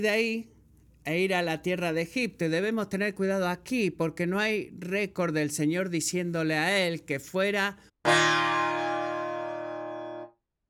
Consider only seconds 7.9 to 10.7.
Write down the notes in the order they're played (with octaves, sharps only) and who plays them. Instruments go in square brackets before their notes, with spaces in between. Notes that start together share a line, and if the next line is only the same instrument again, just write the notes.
[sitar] A#2 D#3 F4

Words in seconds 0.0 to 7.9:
de ahí e ir a la tierra de Egipto. Y debemos tener cuidado aquí porque no hay récord del Señor diciéndole a él que fuera